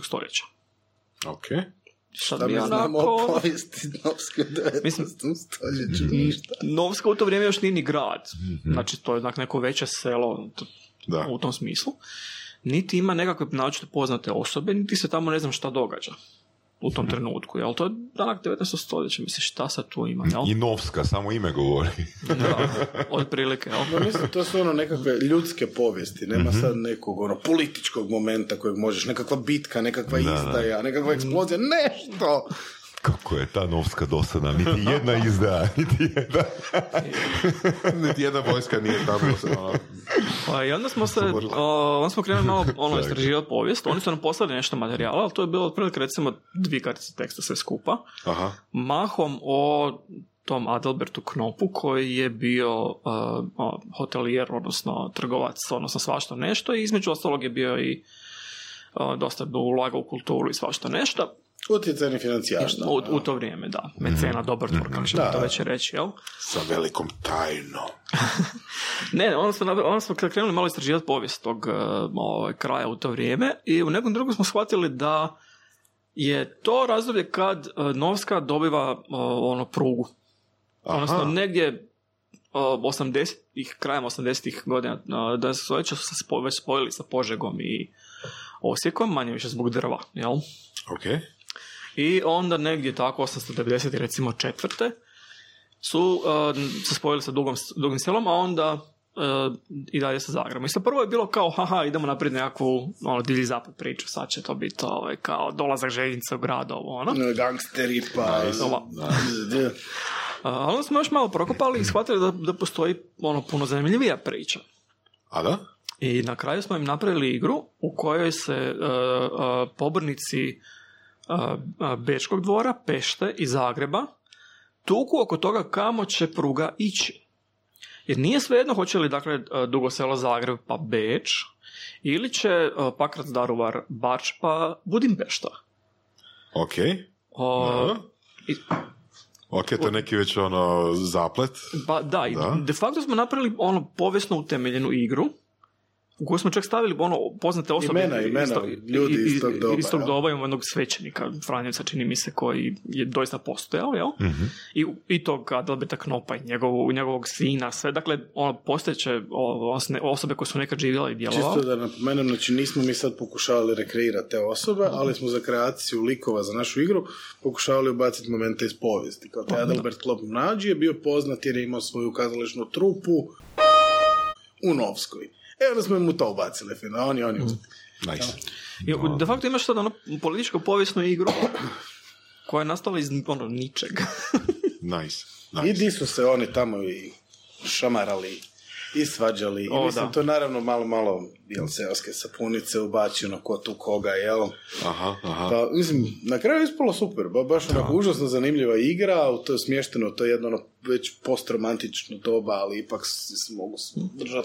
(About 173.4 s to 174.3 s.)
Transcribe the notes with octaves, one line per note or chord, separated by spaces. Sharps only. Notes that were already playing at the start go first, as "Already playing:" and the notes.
D#5